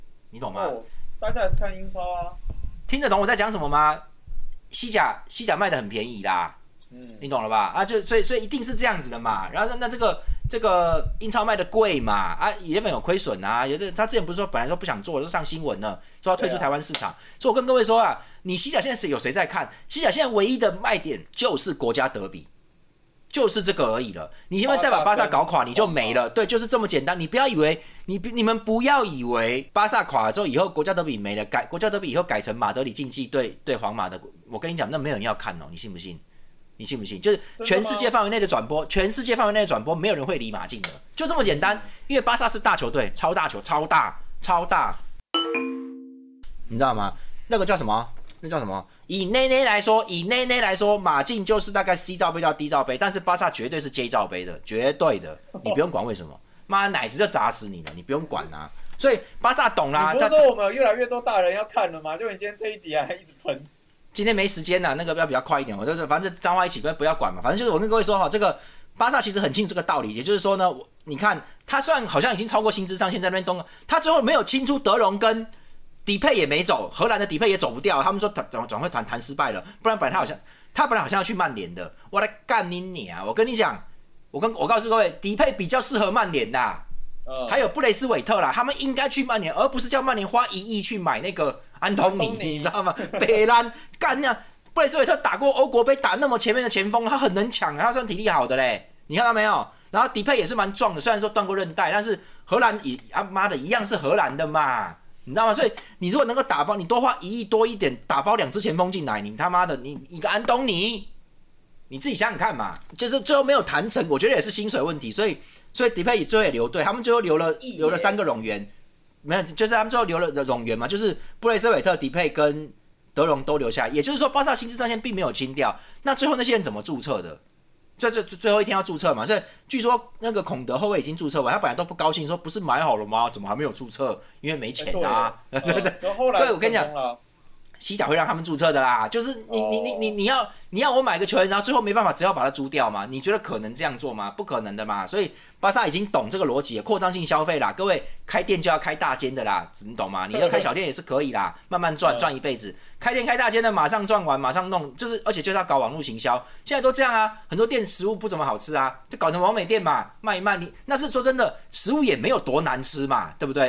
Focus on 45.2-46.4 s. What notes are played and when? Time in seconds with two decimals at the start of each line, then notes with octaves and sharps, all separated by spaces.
45.34 E4
45.44 A#4
45.55 C4